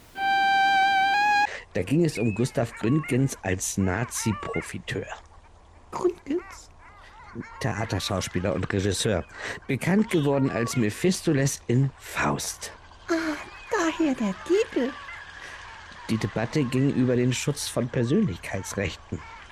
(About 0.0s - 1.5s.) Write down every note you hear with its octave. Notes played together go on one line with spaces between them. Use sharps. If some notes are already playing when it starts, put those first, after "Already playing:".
G5
G#5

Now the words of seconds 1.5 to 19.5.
Da ging es um Gustav Gründgens als Nazi-Profiteur. Grundgens? Theaterschauspieler und Regisseur. Bekannt geworden als Mephistoles in Faust. Daher der Titel. Die Debatte ging über den Schutz von Persönlichkeitsrechten.